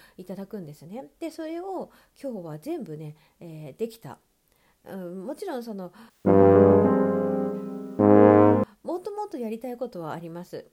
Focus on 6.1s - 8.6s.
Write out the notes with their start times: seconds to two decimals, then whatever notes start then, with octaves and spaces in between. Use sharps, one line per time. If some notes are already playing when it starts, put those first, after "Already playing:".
6.26 G2 F3
6.41 G3
6.55 G#3
6.70 G#3
6.84 C4
7.99 G#2 C4
8.14 A#3
8.28 G#3
8.43 A#3